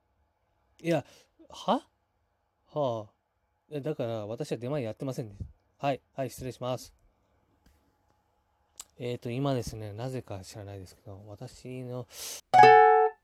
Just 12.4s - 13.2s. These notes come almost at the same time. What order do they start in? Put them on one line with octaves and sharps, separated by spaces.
F#5 G#5 A4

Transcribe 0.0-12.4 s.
いや、は？はあ。だから、私は出前やってませんね。はい、はい、失礼します。えっ、ー、と、今ですね、なぜか知らないですけど、私の、